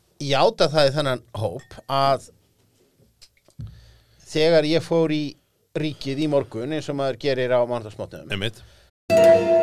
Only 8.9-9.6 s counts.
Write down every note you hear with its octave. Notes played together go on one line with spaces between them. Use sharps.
E5
A#4
F4